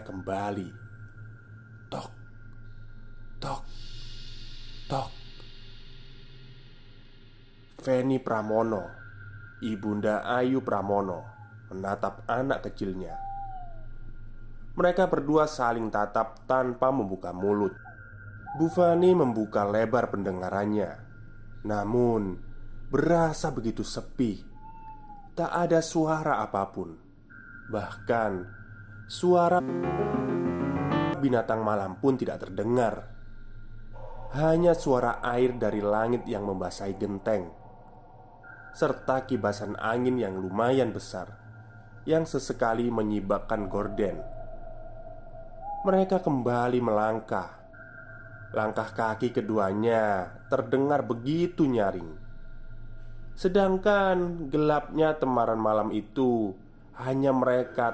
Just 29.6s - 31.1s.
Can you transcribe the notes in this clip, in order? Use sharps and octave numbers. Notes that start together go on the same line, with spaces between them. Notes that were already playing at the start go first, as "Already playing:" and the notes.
Already playing: C3
F3
D2
G#3
C3
F3
F2
C#3
G1
E3 D4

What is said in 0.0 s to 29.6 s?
kembali. Tok Tok Tok. Feni Pramono Ibunda Ayu Pramono Menatap anak kecilnya. Mereka berdua saling tatap tanpa membuka mulut. Bu Fani membuka lebar pendengarannya namun, berasa begitu sepi. Tak ada suara apa pun. Bahkan, suara